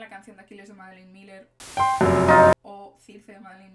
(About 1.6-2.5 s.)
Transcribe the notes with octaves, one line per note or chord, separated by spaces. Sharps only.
G5 C6
F1 F#2
D#4 F4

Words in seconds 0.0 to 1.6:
la canción de Aquiles de Madeleine Miller